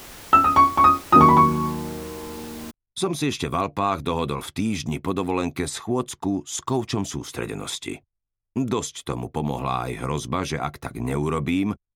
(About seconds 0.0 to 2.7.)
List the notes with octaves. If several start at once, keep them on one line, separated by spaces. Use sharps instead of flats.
E6
D#6
C#6
C#6
D#6
D#2 D#3 F#3 D#6
C#6
B5
C#6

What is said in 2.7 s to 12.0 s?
som si ešte v Alpách dohodol v týždni po dovolenke schôdzku s koučom sústredenosti. Dosť tomu pomohla aj hrozba, že ak tak neurobím,